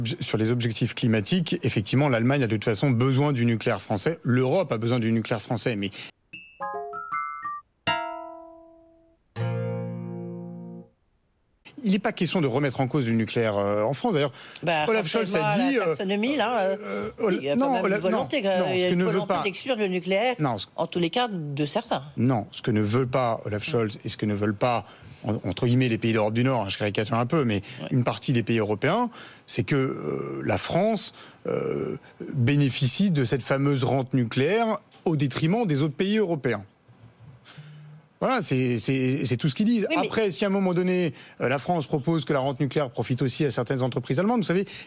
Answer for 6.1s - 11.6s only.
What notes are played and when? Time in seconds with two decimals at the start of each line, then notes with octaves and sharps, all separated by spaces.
6.33 E7 F7
6.60 C#5 G#5 C6 D#6 G#6
6.74 G#4 F5
6.93 E6 F6
7.12 D6 E6 F#6 C7
7.43 D6 A#6
7.87 E4 F5 A#5
9.36 A#2 F3